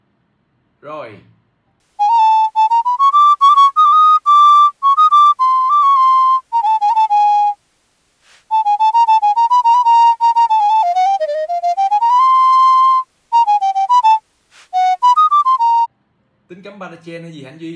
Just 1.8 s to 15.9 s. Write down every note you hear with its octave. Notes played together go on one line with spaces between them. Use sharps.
G#5
A#5
A5
A5
A#5
B5
C#6
D6
C#6
D6
C#6
D#6
D6
D#6
D6
C#6
D#6
D6
C6
D6
C#6
C6
A#5
G#5
A5
G#5
A#5
A5
G#5
A5
G#5
A5
A#5
A5
G#5
A#5
B5
A#5
B5
A#5
A#5
A#5
A5
G#5
A5
F5
F#5
G5
D#5
D5
D#5
F5
F5
G5
G#5
A#5
B5
C6
A#5
G#5
G5
G5
B5
A5
F#5
B5
D#6
D6
C6
A#5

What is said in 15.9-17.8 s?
Tính cấm ba chen hay gì anh duy?